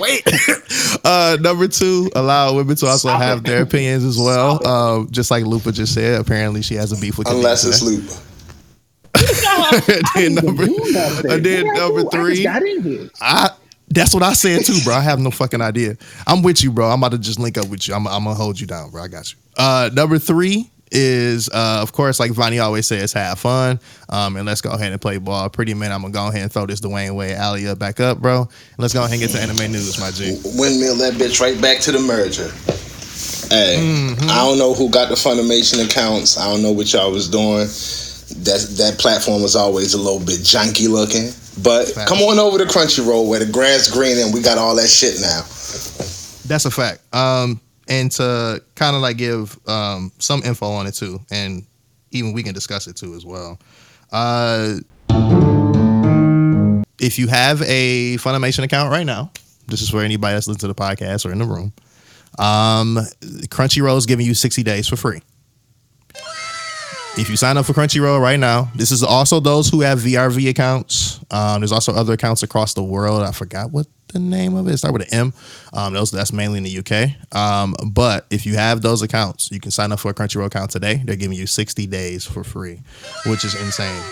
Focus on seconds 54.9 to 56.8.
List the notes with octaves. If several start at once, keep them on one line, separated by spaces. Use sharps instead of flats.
A2
D3 F3 F#3
G#2 D3
A2
D#3
G#2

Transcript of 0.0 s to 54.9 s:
Wait. Uh, number two, allow women to also have their opinions as well. Um, just like Lupa just said, apparently she has a beef with unless it's Looper. Then number, and then number I three, got. I that's what I said too, bro. I have no fucking idea. I'm with you, bro. I'm about to just link up with you. I'm, I'm gonna hold you down, bro. I got you. Uh, number three is, uh, of course, like Vonnie always says, have fun. Um, and let's go ahead and play ball. Pretty man, I'm gonna go ahead and throw this Dwyane Wade alley up back up, bro. And let's go ahead and get to anime news, my G. Windmill that bitch right back to the merger. Hey, Mm-hmm. I don't know who got the Funimation accounts. I don't know what y'all was doing. That that platform was always a little bit junky looking. But Facts. come on over to Crunchyroll where the grass green and we got all that shit now. That's a fact. Um, and to kind of like give um, some info on it too, and even we can discuss it too as well. Uh,